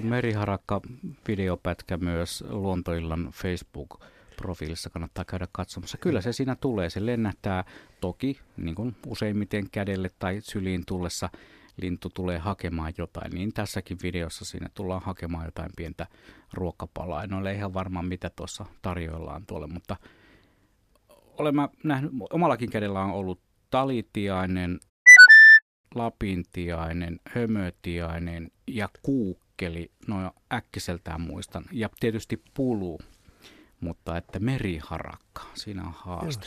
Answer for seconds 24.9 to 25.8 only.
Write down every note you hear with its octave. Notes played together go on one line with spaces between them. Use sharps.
B6
F#6
A6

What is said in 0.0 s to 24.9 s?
on meriharakka videopätkä myös Luontoillan Facebook profiilissa kannattaa käydä katsomassa. Kyllä se siinä tulee. Se lennähtää toki, niin kuin useimmiten kädelle tai syliin tullessa lintu tulee hakemaan jotain, niin tässäkin videossa siinä tullaan hakemaan jotain pientä ruokapalaa. En ole ihan varma, mitä tuossa tarjoillaan tuolle, mutta olen mä nähnyt, omallakin kädellä on ollut talitiainen,